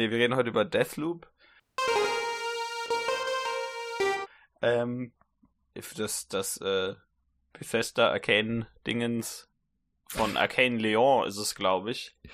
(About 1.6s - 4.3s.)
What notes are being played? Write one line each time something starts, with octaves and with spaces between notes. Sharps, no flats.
C5
A#4
G#4
A#4
A#4
C5
C5
A#4
G4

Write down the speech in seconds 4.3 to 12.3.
Ähm, das, das, äh, Bethesda Arcane Dingens von Arcane Leon ist es, glaube ich.